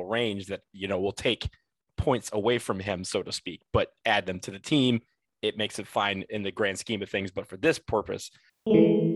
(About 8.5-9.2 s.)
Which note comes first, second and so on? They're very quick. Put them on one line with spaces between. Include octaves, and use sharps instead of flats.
A3 G#3 E3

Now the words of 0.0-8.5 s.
range that you know will take points away from him, so to speak, but add them to the team. It makes it fine in the grand scheme of things. But for this purpose,